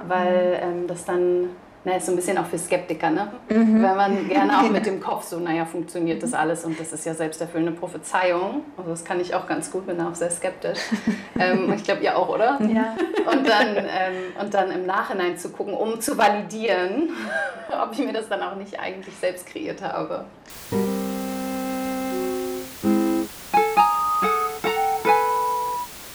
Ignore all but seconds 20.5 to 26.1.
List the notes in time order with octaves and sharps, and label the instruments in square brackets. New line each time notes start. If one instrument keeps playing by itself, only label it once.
[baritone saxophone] B2 [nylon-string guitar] G3 A#4
[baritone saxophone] C4
[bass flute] F#4
[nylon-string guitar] G#3 [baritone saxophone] C4 [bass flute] E4
[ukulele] A4 G#5
[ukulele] G#5 A#5 [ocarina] D#6
[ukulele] G#4 A4 F#5
A4 F#5 A#5
[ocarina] G5
[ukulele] A4 B4 G#5 [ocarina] B5